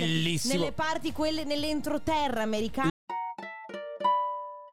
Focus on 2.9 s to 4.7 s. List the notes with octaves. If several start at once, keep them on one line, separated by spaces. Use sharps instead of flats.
F#5 A#5
E5 A5
A#4 D5
D5 B5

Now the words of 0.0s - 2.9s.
Bellissimo. nelle parti, quelle nell'entroterra americana.